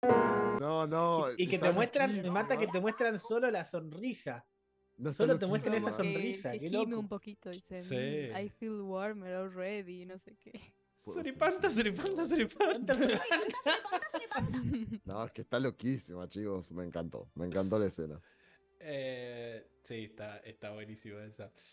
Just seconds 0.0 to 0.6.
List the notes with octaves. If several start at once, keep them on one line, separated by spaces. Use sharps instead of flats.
B3
C2 A#2 G#3 A#3